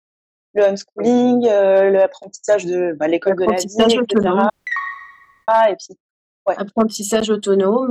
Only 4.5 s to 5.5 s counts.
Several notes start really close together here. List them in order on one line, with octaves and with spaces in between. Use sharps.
B6 A#6 C#6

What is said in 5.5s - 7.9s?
Et puis, ouais. Apprentissage autonome.